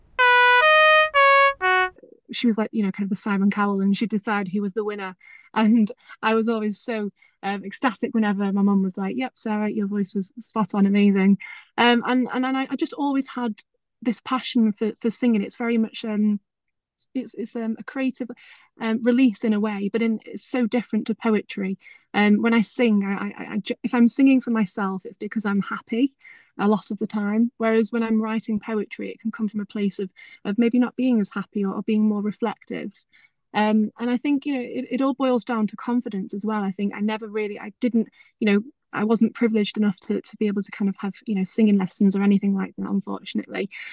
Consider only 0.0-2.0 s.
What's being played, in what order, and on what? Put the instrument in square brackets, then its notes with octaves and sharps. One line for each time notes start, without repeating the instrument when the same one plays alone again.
[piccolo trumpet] B4
D#5
C#5
F#4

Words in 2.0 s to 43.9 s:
she was like you know kind of the Simon Cowell and she'd decide who was the winner. And I was always so um, ecstatic whenever my mum was like yep Sara your voice was spot on amazing. Um, and and, and I, I, just always had this passion for, for singing. It's very much um it's it's um, a creative um, release in a way, but in, it's so different to poetry. Um, when I sing, I, I, I, if I'm singing for myself, it's because I'm happy a lot of the time. Whereas when I'm writing poetry, it can come from a place of of maybe not being as happy or, or being more reflective. Um, and I think you know it, it all boils down to confidence as well. I think I never really, I didn't, you know, I wasn't privileged enough to to be able to kind of have you know singing lessons or anything like that, unfortunately.